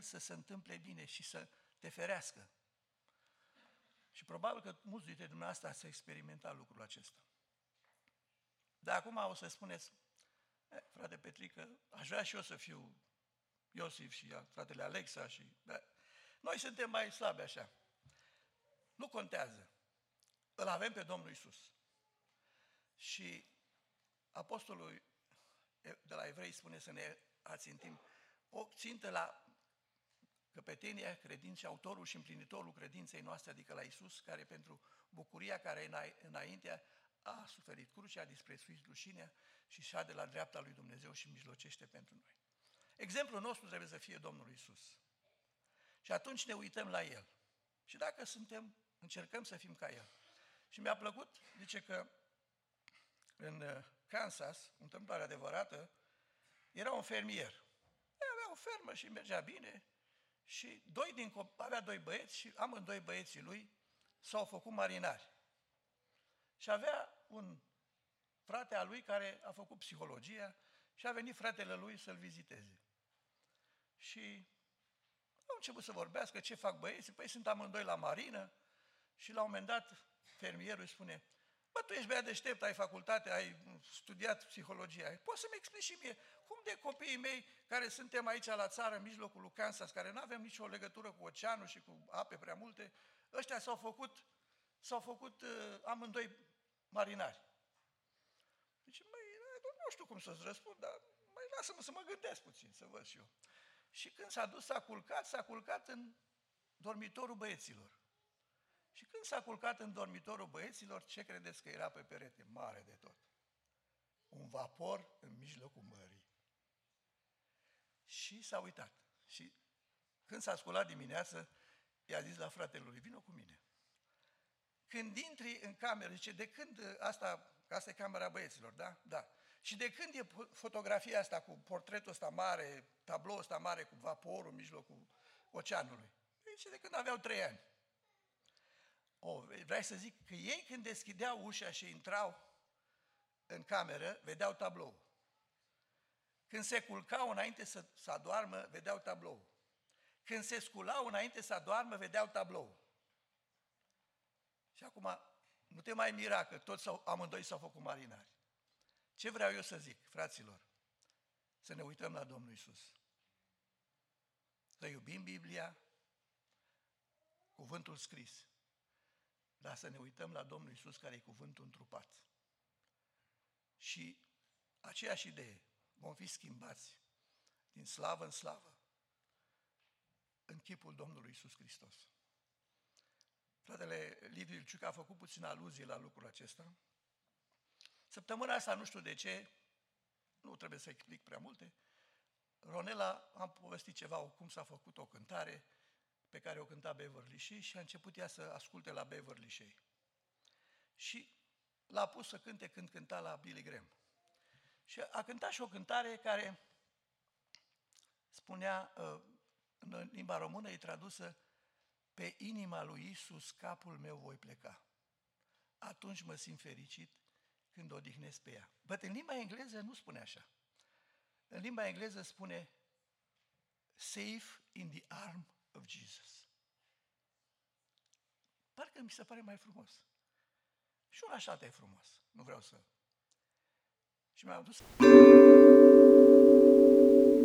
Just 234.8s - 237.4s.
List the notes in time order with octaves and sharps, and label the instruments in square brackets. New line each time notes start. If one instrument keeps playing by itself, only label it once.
[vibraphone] B3 C4 D4 G4 A4 C#5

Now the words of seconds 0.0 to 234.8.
să se întâmple bine și să te ferească. Și probabil că mulți dintre dumneavoastră ați experimentat lucrul acesta. Dar acum o să spuneți, eh, frate Petrică, aș vrea și eu să fiu Iosif și fratele Alexa și... Da. Noi suntem mai slabi așa. Nu contează. Îl avem pe Domnul Isus. Și apostolul de la evrei spune să ne ațintim o țintă la căpetenia credinței, autorul și împlinitorul credinței noastre, adică la Isus, care pentru bucuria care înainte a suferit crucea, a disprețuit rușinea și șa de la dreapta lui Dumnezeu și mijlocește pentru noi. Exemplul nostru trebuie să fie Domnul Isus. Și atunci ne uităm la El. Și dacă suntem, încercăm să fim ca El. Și mi-a plăcut, zice că în uh, Kansas, întâmplare adevărată, era un fermier. Avea o fermă și mergea bine și doi din avea doi băieți și amândoi băieții lui s-au făcut marinari. Și avea un frate al lui care a făcut psihologia și a venit fratele lui să-l viziteze. Și au început să vorbească ce fac băieții, păi sunt amândoi la marină și la un moment dat fermierul îi spune, bă, tu ești băiat deștept, ai facultate, ai studiat psihologia, poți să-mi explici și mie, cum de copiii mei care suntem aici la țară, în mijlocul lui Kansas, care nu avem nicio legătură cu oceanul și cu ape prea multe, ăștia s-au făcut, s-au făcut uh, amândoi marinari. Deci, măi, nu știu cum să-ți răspund, dar mai lasă-mă să mă gândesc puțin, să văd și eu. Și când s-a dus, s-a culcat, s-a culcat în dormitorul băieților. Și când s-a culcat în dormitorul băieților, ce credeți că era pe perete? Mare de tot. Un vapor în mijlocul mării. Și s-a uitat. Și când s-a sculat dimineață, i-a zis la fratele lui, vină cu mine. Când intri în cameră, zice, de când asta, asta e camera băieților, da? Da. Și de când e fotografia asta cu portretul ăsta mare, tabloul ăsta mare cu vaporul în mijlocul oceanului? Zice, de când aveau trei ani. O, vrei să zic că ei când deschideau ușa și intrau în cameră, vedeau tablou. Când se culcau înainte să, să adoarmă, vedeau tablou. Când se sculau înainte să adoarmă, vedeau tablou. Și acum, nu te mai mira că toți sau, amândoi s-au făcut marinari. Ce vreau eu să zic, fraților? Să ne uităm la Domnul Isus. Să iubim Biblia, cuvântul scris, dar să ne uităm la Domnul Isus care e cuvântul întrupat. Și aceeași idee, vom fi schimbați din slavă în slavă în chipul Domnului Isus Hristos. Fratele Liviu Ilciuc a făcut puțin aluzie la lucrul acesta. Săptămâna asta, nu știu de ce, nu trebuie să explic prea multe, Ronela am povestit ceva, cum s-a făcut o cântare pe care o cânta Beverly Shea și a început ea să asculte la Beverly Shea. Și l-a pus să cânte când cânta la Billy Graham. Și a cântat și o cântare care spunea, uh, în limba română e tradusă, pe inima lui Isus capul meu voi pleca. Atunci mă simt fericit când odihnesc pe ea. But în limba engleză nu spune așa. În limba engleză spune safe in the arm of Jesus. Parcă mi se pare mai frumos. Și un așa e frumos. Nu vreau să... Și mi-am adus